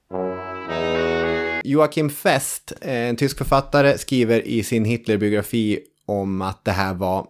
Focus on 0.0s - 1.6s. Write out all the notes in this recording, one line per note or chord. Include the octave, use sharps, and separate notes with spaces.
F#2 E4
E2 D#4
F#4
G#4